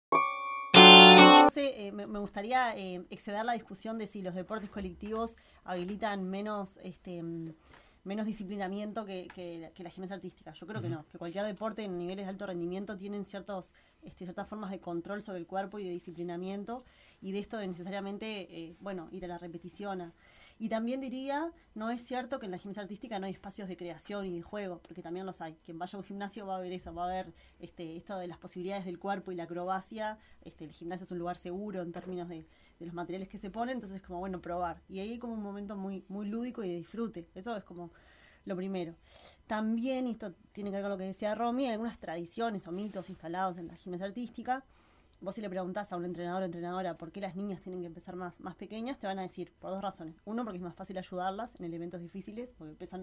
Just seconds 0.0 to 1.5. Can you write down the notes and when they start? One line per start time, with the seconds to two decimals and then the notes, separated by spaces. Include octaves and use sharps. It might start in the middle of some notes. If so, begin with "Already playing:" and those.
0.12 C#6 D6
0.75 F#3 D4 F4 A4 G5
1.18 C4 D4 F#4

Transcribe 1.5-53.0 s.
sé, eh, me, gustaría eh, exceder la discusión de si los deportes colectivos habilitan menos este menos disciplinamiento que, la gimnasia artística. Yo creo que no, que cualquier deporte en niveles de alto rendimiento tienen ciertos, este, ciertas formas de control sobre el cuerpo y de disciplinamiento, y de esto de necesariamente, bueno, ir a la repetición. Y también diría, no es cierto que en la gimnasia artística no hay espacios de creación y de juego, porque también los hay. Quien vaya a un gimnasio va a ver eso, va a ver este, esto de las posibilidades del cuerpo y la acrobacia. Este, el gimnasio es un lugar seguro en términos de, los materiales que se ponen, entonces es como bueno probar. Y ahí como un momento muy, muy lúdico y de disfrute. Eso es como lo primero. También, esto tiene que ver con lo que decía Romy, algunas tradiciones o mitos instalados en la gimnasia artística vos si le preguntás a un entrenador o entrenadora por qué las niñas tienen que empezar más, más pequeñas, te van a decir por dos razones. Uno, porque es más fácil ayudarlas en elementos difíciles, porque pesan